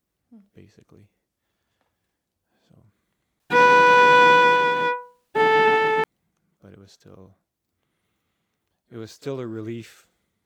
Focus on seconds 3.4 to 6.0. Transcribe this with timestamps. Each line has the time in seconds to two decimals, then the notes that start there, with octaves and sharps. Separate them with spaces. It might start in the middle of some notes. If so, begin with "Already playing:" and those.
3.53 B4
5.36 A4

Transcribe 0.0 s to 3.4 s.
Hmm. basically. So,